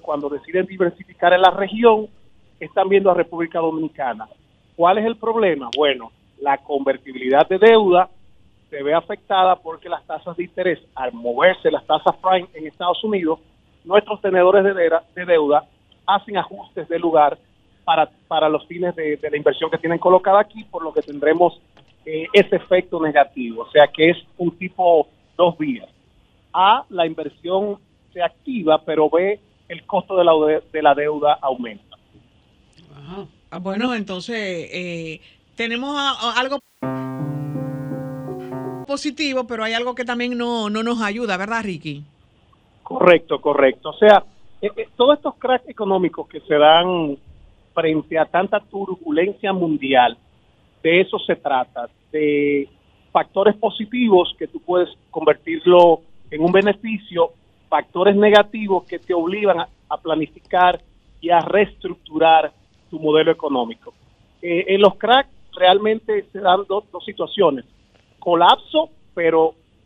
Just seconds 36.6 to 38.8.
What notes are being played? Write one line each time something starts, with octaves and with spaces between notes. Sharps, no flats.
C3 C4
D3
C4
C4
F#4
C3
F#4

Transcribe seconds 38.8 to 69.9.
positivo, pero hay algo que también no, no nos ayuda, ¿verdad, Ricky? Correcto, correcto. O sea, eh, eh, todos estos cracks económicos que se dan frente a tanta turbulencia mundial, de eso se trata, de factores positivos que tú puedes convertirlo en un beneficio, factores negativos que te obligan a, planificar y a reestructurar tu modelo económico. Eh, en los cracks realmente se dan dos, situaciones, colapso, pero